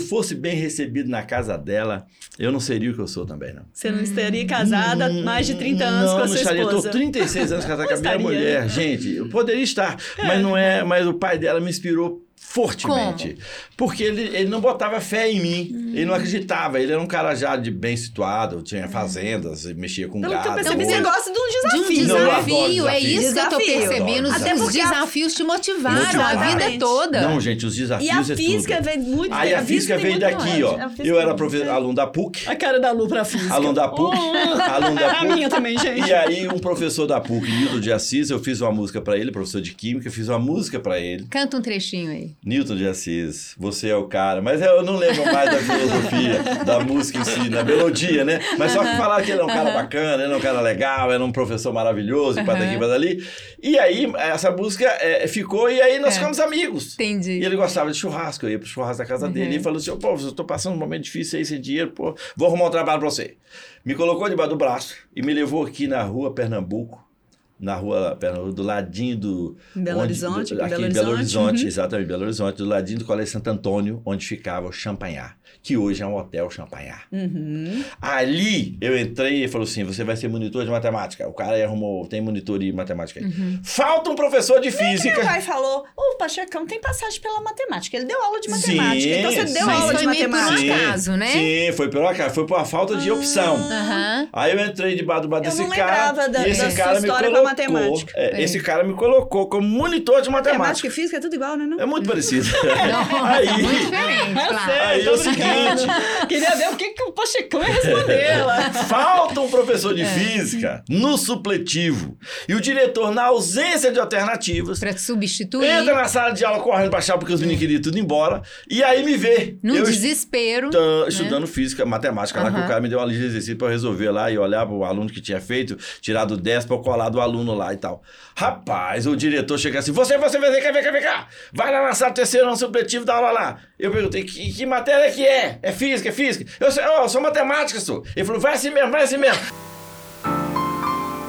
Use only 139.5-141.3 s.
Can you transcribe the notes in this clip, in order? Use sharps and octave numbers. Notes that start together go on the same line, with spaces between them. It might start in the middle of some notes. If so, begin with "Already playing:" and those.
Already playing: G2 E3
E2 D3 F3 A3 E6
C6
D6
C6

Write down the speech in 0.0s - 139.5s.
fosse bem recebido na casa dela, eu não seria o que eu sou também, não. Você não estaria casada há mais de 30 anos não, com a sua estaria. esposa. Eu tô 36 anos casado com a minha mulher. Gente, eu poderia estar, mas não é. Mas o pai dela me inspirou fortemente. Porque ele, ele não botava fé em mim. Ele não acreditava. Ele era um cara já de bem situado, tinha fazendas, mexia com Pelo eu gado. percebi, você gosta de um De um desafio. Não, eu adoro desafio, é desafio. isso que eu tô Desafio. percebendo. Os, Até os porque a- desafios te motivaram a Motivaram. vida toda. Não, gente, os E desafios a é física tudo. vem muito... Aí a física tem veio daqui, ó. A física Eu era aluno da PUC. A cara da Lu pra física. Aluno da PUC. aluno da A PUC. minha também, gente. E aí, um professor da PUC, Newton de Assis, eu fiz uma música pra ele, professor de Química, fiz uma música pra ele. Canta um trechinho aí. Newton de Assis, você é o cara. Mas eu não lembro mais da filosofia, da música em si, da melodia, né? Mas só que falaram que ele é um cara bacana, ele é um cara legal, era um professor maravilhoso, para daqui, para dali. E aí, essa música é, ficou, e aí nós É. ficamos amigos. Entendi. E ele gostava de churrasco, eu ia pro churrasco da casa dele e falou assim: pô, eu tô passando um momento difícil aí sem dinheiro, pô, vou arrumar um trabalho pra você. Me colocou debaixo do braço e me levou aqui na rua Pernambuco na rua, do ladinho do. Em Belo onde, Horizonte, do, aqui Belo em Belo Horizonte, Horizonte, uhum. exatamente, Belo Horizonte, do ladinho do Colégio Santo Antônio, onde ficava o Champanhar, que hoje é um hotel Champanhar. Uhum. Ali eu entrei e falou assim: você vai ser monitor de matemática. O cara arrumou, tem monitor de matemática aí. Uhum. Falta um professor de Meu física. pai falou, o Pachecão tem passagem pela matemática. Ele deu aula de Sim, matemática. então você deu sim. aula de por matemática. acaso, né? Sim, foi pelo acaso, foi por uma falta de opção. Aham. Aí eu entrei debaixo do bar Eu desse não cara. lembrava da- e esse da sua cara me história com a colocou. matemática. é, É. Esse cara me colocou como monitor de matemática. Matemática e física é tudo igual, né? Não? É muito parecido. Não, aí, muito diferente, claro. aí é o seguinte: Queria ver o que, que o Pachecão ia responder lá. falta um professor É. de física no supletivo. E o diretor, na ausência de alternativas, Pra substituir. entra na sala de aula correndo pra achar porque os meninos queriam tudo embora. E aí me vê. Num eu desespero. Tô estudando física, matemática, lá que o cara me deu uma lista de exercício pra eu resolver lá e olhar pro aluno que tinha feito, tirar do 10 pra eu colar do aluno lá e tal. Rapaz, o diretor chega assim: você, você, você, quer ver, quer ver cá? Vai lá na sala terceiro ano supletivo, dá aula lá. Eu perguntei: que, que matéria que é? É física, é física? Eu sou, oh, eu sou matemática, sou. Ele falou: vai assim mesmo, vai assim mesmo.